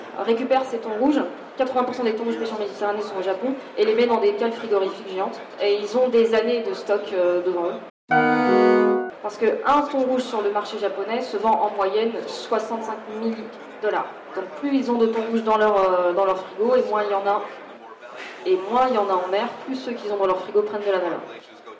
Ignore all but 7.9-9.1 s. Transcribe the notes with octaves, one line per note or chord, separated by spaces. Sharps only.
D#3 A#3 B3 F5 F#5
G#3 F#4